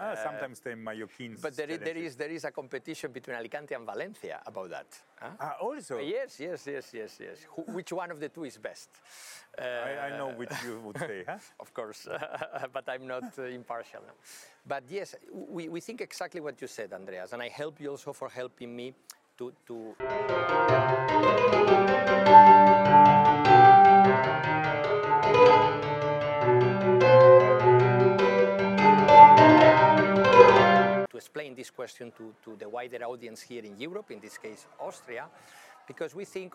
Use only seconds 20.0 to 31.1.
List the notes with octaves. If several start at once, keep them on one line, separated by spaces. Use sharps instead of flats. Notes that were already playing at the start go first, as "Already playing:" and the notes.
Already playing: C3
G#3
F3
D#3
C3
C3
G#3 D#4
C5
G#3
B4
G#3 G#4
G3 G4
G3 C4
G3 C4
G3 D4
G3
G3
D3
D3
D3
B2 G4
G3
G3
C3
D#3
D#3
D3
G#3
D3
G#3 G#4
B4
D3 G#4
D3
D3
D3
D3
B2
G3
B2
B2 C5
B2
G#3
B2
G3
G3
G3 B4
G3
G3
D3 G#4
G3
D4
D3
C3 D#4
F4
C3 D#4
G3
G3
G3
C5
B4
C3 G#4
G4
G3 F4
G3